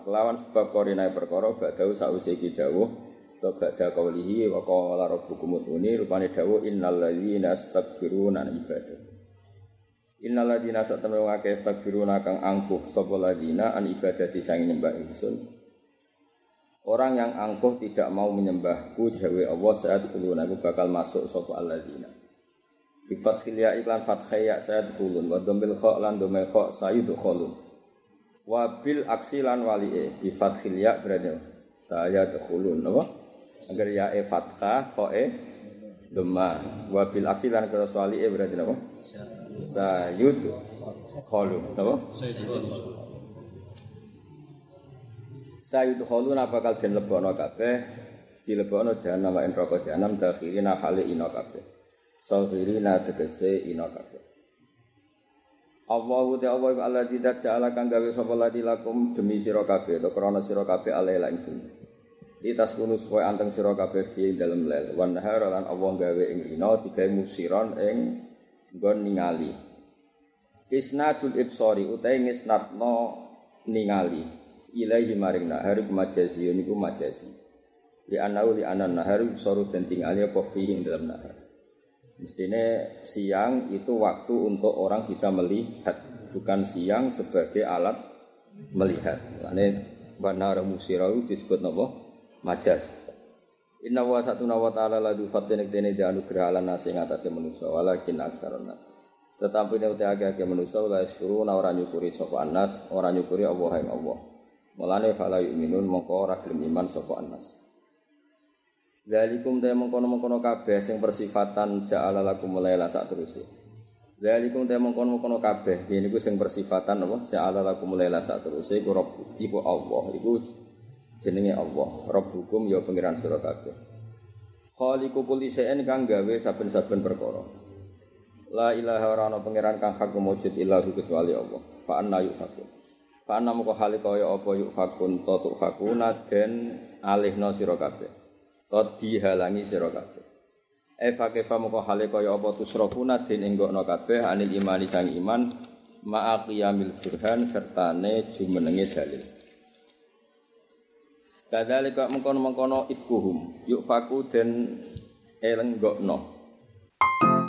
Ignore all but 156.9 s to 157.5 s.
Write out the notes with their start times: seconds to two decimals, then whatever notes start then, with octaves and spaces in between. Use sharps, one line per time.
157.01 C6
157.21 C3 F3 A3 D#6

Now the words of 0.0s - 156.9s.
Kelawan sebab korinae perkara badau sause dawuh to badha kaulihi wa qala rabbukum utuni rupane dawuh innal ladzina astakbiruna ibadah. Innal ladzina satana ngake astakbiruna kang angkuh ladzina an ibadati sang nyembah ingsun? Orang yang angkuh tidak mau menyembahku jawe Allah saat kuluna bakal masuk sapa alladzina Bi fathil ya iklan fathaya sayadkhulun wa dhammil kha lan dhammil kha sayudkhulun. Wa bil aksi lan wali'e. Bi fathil ya berarti sayadkhulun apa? Agar ya e fathah kha e dhamma wa bil aksi lan kata wali'e berarti apa? Sayud khulun apa? Sayud khulun apakal den lebono kabeh? Dilebono jahanam wa neraka jahanam dakhirina hale ina kabeh. Sawfirina tegese ina kabeh. Allahu ta Allah Allah tidak ja'ala kang gawe sapa ladi lakum demi sira kabeh to krana sira kabeh alela ing dunya. Itas kunu supaya anteng sira kabeh fi dalem lel. Wan nahar lan Allah gawe ing ina digawe musiron ing nggon ningali. Isnadul ibsari utahe ngisnatno ningali ilahi maring nahar majasi niku majasi. Li anau li anan nahar soru den tingali apa fi ing dalam nahar. Mestinya siang itu waktu untuk orang bisa melihat, bukan siang sebagai alat melihat. Ini benar musirau disebut nopo majas. Inna wa satu nawa ta'ala ladu fatin iktini di anugerah ala nasi yang atasnya manusia walakin aksaron nas. Tetapi ini utia agak manusia wala iskuru na orang nyukuri sopo anas orang nyukuri Allah yang Allah. Mulane fala yu'minun mongko ora iman sopo anas. Dalikum ta mengkono-mengkono kabeh sing persifatan ja'ala lakum laila sak teruse. Dalikum ta mengkono-mengkono kabeh yen iku sing persifatan apa ja'ala lakum laila sak teruse iku Rabb iku Allah iku jenenge Allah. Rabbukum ya pangeran sira kabeh. Khaliqu kulli syai'in kang gawe saben-saben perkara. La ilaha ora ana pangeran kang hak mujud kecuali Allah. Fa anna yufakun. Fa anna muka khaliqa ya apa yufakun to fakuna den alihna. Tot dihalangi sira kabeh. Eva kefa moko hale kaya apa tusrafuna den enggokno kabeh anil imani sang iman ma'a qiyamil burhan sertane jumenenge dalil. Kadzalika mengkono-mengkono ifkuhum yuk den elenggokno.